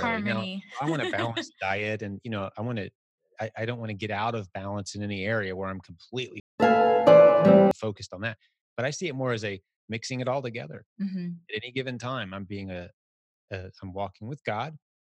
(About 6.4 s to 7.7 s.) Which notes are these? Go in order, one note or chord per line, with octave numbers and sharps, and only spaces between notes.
A4 B4 F5 G#5
E3 C5 D5 G#5
G3 C4